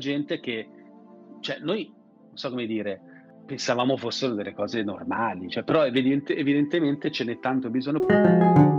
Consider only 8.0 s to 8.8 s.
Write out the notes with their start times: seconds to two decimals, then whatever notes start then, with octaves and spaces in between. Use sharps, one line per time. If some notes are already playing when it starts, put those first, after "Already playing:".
Already playing: F#4
8.10 G#3
8.24 F3
8.41 G#4
8.56 D3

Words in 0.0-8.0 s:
gente che, cioè, noi, non so come dire, pensavamo fossero delle cose normali, cioè, però evidente, evidentemente ce n'è tanto bisogno